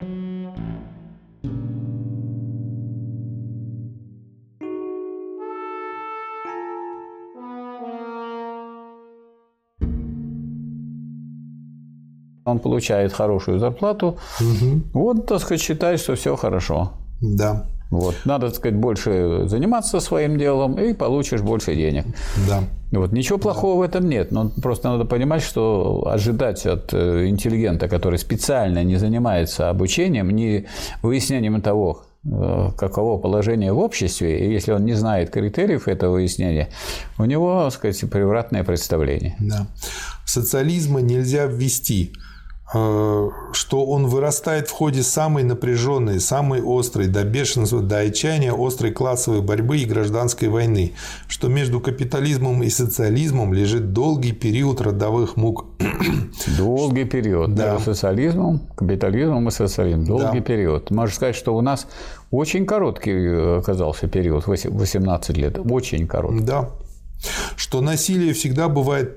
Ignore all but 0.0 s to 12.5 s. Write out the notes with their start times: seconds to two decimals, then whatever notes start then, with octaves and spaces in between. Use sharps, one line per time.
0.02 F#3
0.57 A1
1.44 G2 A#2 C#3
4.61 D#4 F#4 G#4
5.41 A4
6.45 F4 G#5 A#5
7.36 B3
7.80 A#3
9.81 D3 A#3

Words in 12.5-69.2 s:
он получает хорошую зарплату, вот, так сказать, считает, что все хорошо. Да, Вот. Надо, так сказать, больше заниматься своим делом, и получишь больше денег. да. Вот ничего плохого в этом нет, но просто надо понимать, что ожидать от э, интеллигента, который специально не занимается обучением, не выяснением того, э, каково положение в обществе, и если он не знает критериев этого выяснения, у него, так сказать, превратное представление. Да. Социализма нельзя ввести, что он вырастает в ходе самой напряженной, самой острой, до бешенства, до отчаяния острой классовой борьбы и гражданской войны, что между капитализмом и социализмом лежит долгий период родовых мук. Долгий период. Да. Между социализмом, капитализмом и социализмом. Долгий Да. период. Можно сказать, что у нас очень короткий э, оказался период, 18 лет. Очень короткий. Да. Что насилие всегда бывает